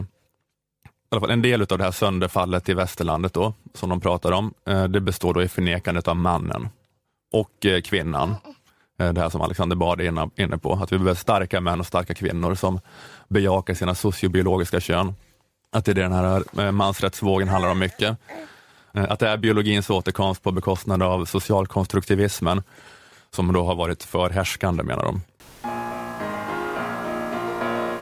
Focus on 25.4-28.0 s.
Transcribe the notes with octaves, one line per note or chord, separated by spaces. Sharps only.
A#1 A#2 G#5
A#1 A#2
G#1 G#2 D#3 D#5
G#4
G#1 G#2 D#3 F4
A#1 A#2
A#1 A#2 D#4
A#1 A#2 F4
A#4
A#1 A#2 C#5
D#5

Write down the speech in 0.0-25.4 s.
I alla fall, en del av det här sönderfallet i västerlandet då, som de pratar om, eh, det består då i förnekandet av mannen och eh, kvinnan. Eh, det här som Alexander Bard är inne på, att vi behöver starka män och starka kvinnor som bejakar sina sociobiologiska kön. Att det är det den här eh, mansrättsvågen handlar om mycket. Eh, att det är biologins återkomst på bekostnad av socialkonstruktivismen, som då har varit förhärskande menar de.